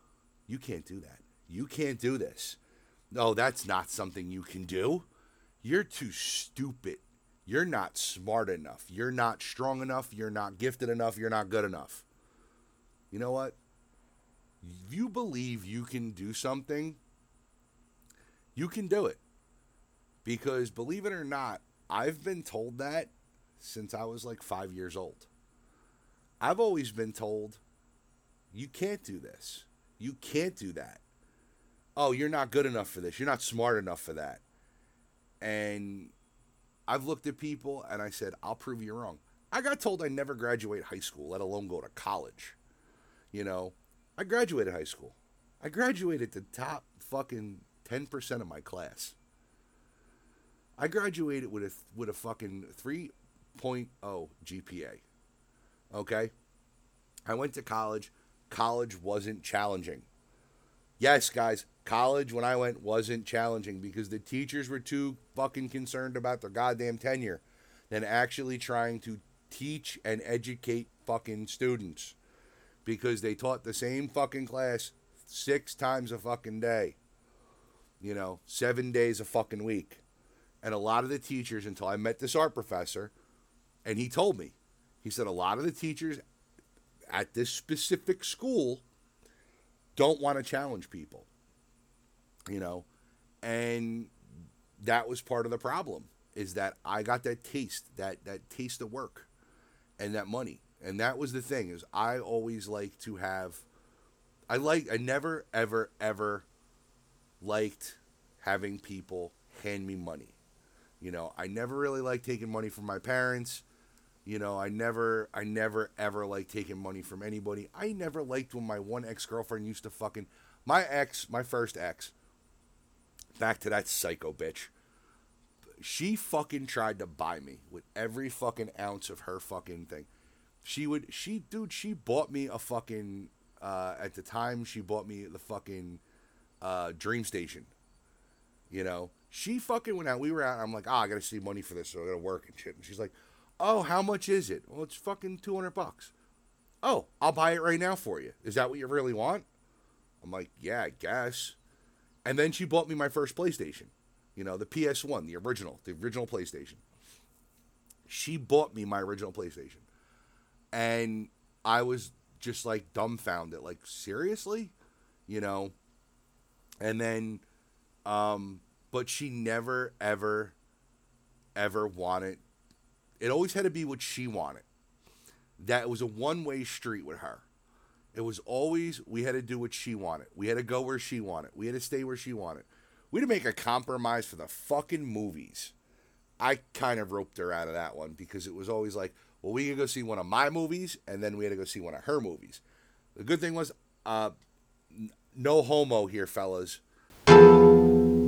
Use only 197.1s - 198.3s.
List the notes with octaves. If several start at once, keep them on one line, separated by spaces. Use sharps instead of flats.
E2 F3 B3 A4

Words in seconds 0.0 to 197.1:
You can't do that. You can't do this. No, that's not something you can do. You're too stupid. You're not smart enough. You're not strong enough. You're not gifted enough. You're not good enough. You know what? If you believe you can do something, you can do it. Because believe it or not, I've been told that since I was like five years old. I've always been told, you can't do this. You can't do that. Oh, you're not good enough for this. You're not smart enough for that. And I've looked at people and I said, I'll prove you wrong. I got told I never graduate high school, let alone go to college. You know, I graduated high school. I graduated the top fucking 10% of my class. I graduated with a with a fucking 3.0 GPA. Okay? I went to college. College wasn't challenging. Yes, guys, college when I went wasn't challenging because the teachers were too fucking concerned about their goddamn tenure than actually trying to teach and educate fucking students because they taught the same fucking class six times a fucking day. You know, seven days a fucking week. And a lot of the teachers, until I met this art professor, and he told me, he said a lot of the teachers at this specific school don't want to challenge people. You know, and that was part of the problem is that I got that taste, that that taste of work and that money. And that was the thing is I always like to have I like I never ever ever liked having people hand me money. You know, I never really liked taking money from my parents. You know, I never, I never ever like taking money from anybody. I never liked when my one ex girlfriend used to fucking, my ex, my first ex, back to that psycho bitch. She fucking tried to buy me with every fucking ounce of her fucking thing. She would, she, dude, she bought me a fucking, uh, at the time, she bought me the fucking, uh, Dream Station. You know, she fucking went out. We were out. I'm like, ah, oh, I gotta see money for this, so I gotta work and shit. And she's like, Oh, how much is it? Well, it's fucking 200 bucks. Oh, I'll buy it right now for you. Is that what you really want? I'm like, yeah, I guess. And then she bought me my first PlayStation. You know, the PS1, the original, the original PlayStation. She bought me my original PlayStation. And I was just like dumbfounded. Like, seriously? You know? And then, um, but she never, ever, ever wanted it always had to be what she wanted. That was a one way street with her. It was always we had to do what she wanted. We had to go where she wanted. We had to stay where she wanted. We had to make a compromise for the fucking movies. I kind of roped her out of that one because it was always like, well, we could go see one of my movies, and then we had to go see one of her movies. The good thing was, uh, no homo here, fellas.